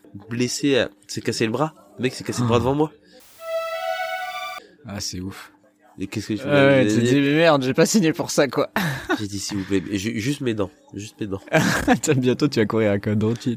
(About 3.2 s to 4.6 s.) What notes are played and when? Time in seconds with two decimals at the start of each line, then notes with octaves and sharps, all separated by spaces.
3.36 E5
3.70 F#5
4.18 D6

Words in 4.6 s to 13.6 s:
Ah c'est ouf. Et qu'est-ce que je fous Ouais, ouais, tu dis mais merde j'ai pas signé pour ça quoi. j'ai dit, s'il vous plaît, ju- juste mes dents. Juste mes dents. Bientôt tu vas courir avec un dentier.